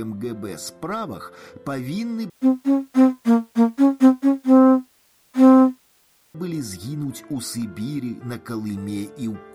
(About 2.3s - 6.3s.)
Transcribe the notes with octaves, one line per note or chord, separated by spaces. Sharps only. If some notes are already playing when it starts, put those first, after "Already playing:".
C4
C#4
C4
A#3
A#3
C#4
C4
C#4
C4
C4